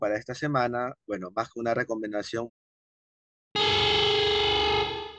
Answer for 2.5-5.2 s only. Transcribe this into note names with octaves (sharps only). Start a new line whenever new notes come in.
G#4 A4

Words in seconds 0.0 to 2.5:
para esta semana, bueno, más que una recomendación,